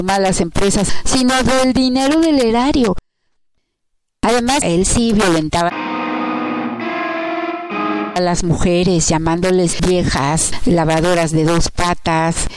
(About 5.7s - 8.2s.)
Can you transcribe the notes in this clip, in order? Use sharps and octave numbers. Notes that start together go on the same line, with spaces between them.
A#2 B3 D#4 C5 A#5
E4 F4
G#3 D#4 E4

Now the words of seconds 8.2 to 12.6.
a las mujeres, llamándoles viejas, lavadoras de dos patas.